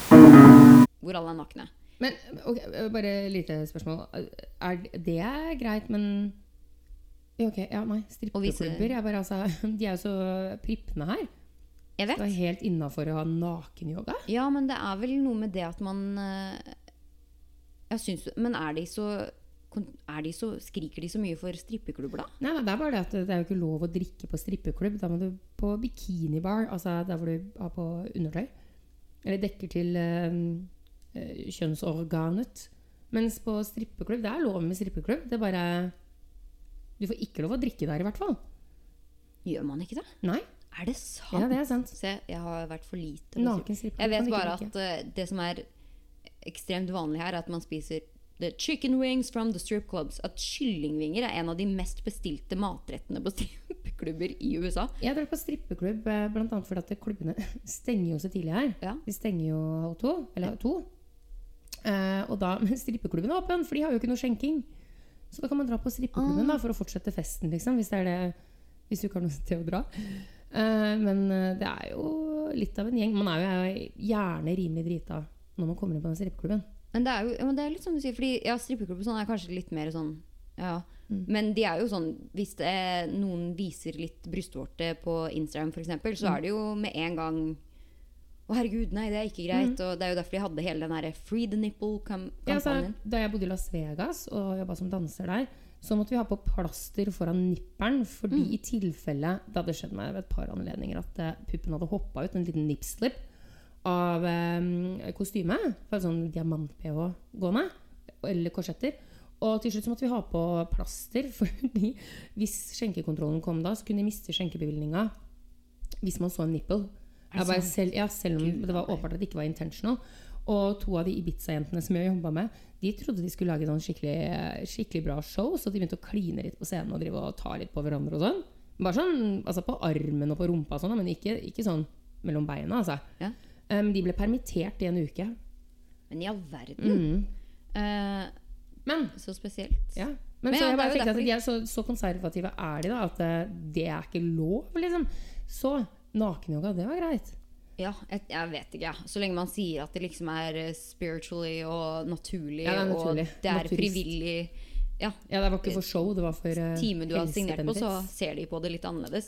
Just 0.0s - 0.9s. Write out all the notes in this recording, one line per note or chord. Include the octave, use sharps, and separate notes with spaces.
B2 D#3
D3
C#3
B2 D3